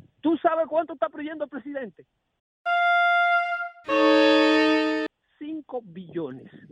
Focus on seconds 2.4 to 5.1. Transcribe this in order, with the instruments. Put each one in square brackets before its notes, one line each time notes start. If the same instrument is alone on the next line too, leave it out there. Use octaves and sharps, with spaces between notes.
[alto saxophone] F5
[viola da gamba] D#4 A4 [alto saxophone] C#5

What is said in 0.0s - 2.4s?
¿Tú sabes cuánto está pidiendo el presidente?